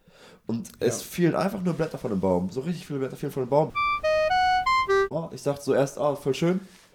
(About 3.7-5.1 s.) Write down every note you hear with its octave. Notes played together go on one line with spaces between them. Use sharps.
D6
D#5
F#5
C6
G4